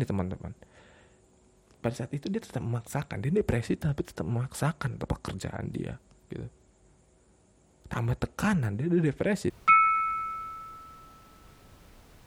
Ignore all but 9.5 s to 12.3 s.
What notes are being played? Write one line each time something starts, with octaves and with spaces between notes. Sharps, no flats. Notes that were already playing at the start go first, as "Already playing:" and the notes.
E6 C#7 D#7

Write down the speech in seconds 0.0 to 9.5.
teman-teman pada saat itu dia tetap memaksakan. Dia depresi tapi tetap memaksakan pekerjaan dia gitu. Tambah tekanan dia udah depresi